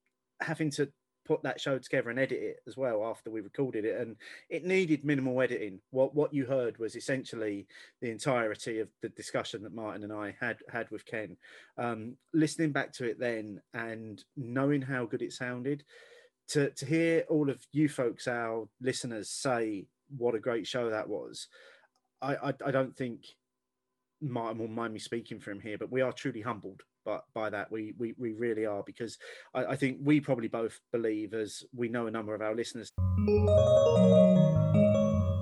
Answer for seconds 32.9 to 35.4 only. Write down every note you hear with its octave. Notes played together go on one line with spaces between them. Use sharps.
F#2
G#3
G#4
F#2
D#5
A#2 C#5
D#5
A#2 C#5
A#4
F#3 D#5
C#5
F#3 D#5
D#3 C#5
G#2
G#3 D#5
G#2 C#5
F#2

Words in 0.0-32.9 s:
having to put that show together and edit it as well after we recorded it and it needed minimal editing. What what you heard was essentially the entirety of the discussion that martin and i had had with ken. Um, listening back to it then and knowing how good it sounded to to hear all of you folks our listeners say what a great show that was i i, I don't think martin will mind me speaking for him here but we are truly humbled but by that. We we, we really are because I, I, think we probably both believe as we know a number of our listeners